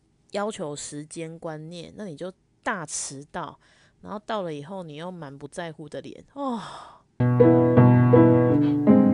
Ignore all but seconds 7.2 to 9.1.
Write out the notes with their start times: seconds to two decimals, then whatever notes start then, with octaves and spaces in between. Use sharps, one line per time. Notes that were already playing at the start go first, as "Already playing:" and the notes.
Already playing: B2
7.40 B3 E4
7.77 B2
8.13 B3 E4
8.50 D3
8.87 G#3 C4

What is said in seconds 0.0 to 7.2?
要求时间观念，那你就。大迟到，然后到了以后，你又满不在乎的脸，哦，